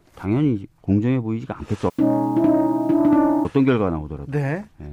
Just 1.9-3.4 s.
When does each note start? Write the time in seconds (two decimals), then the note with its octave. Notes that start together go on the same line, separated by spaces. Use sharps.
1.99 B2 G#3 C#4 D#4
2.36 E4
2.44 C#4 D#4
2.89 D4 E4
3.05 D4
3.13 C#4 D#4